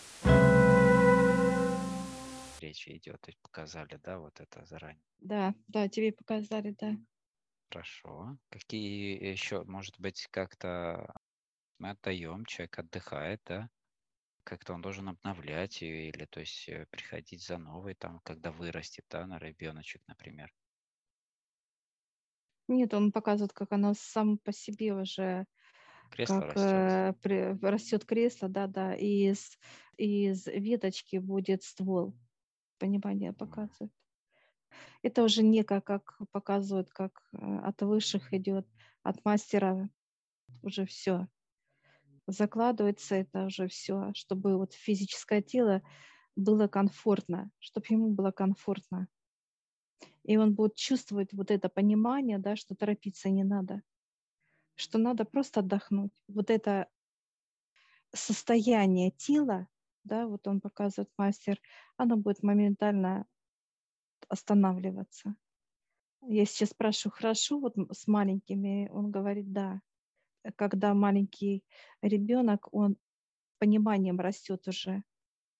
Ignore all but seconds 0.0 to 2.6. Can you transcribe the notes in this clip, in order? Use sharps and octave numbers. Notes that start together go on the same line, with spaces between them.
C#2 C3 F#3 G#3 C4 B4 E5